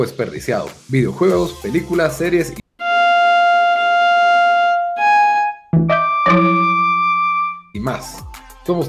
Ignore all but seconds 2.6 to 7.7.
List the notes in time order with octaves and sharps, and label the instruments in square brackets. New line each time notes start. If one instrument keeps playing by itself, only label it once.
[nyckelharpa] F5
F5
G#5
[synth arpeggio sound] D2 E3
[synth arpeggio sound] D#5 E5 G6 [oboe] D6
[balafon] F3 F#3 E4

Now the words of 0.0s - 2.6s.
desperdiciado. Videojuegos, películas, series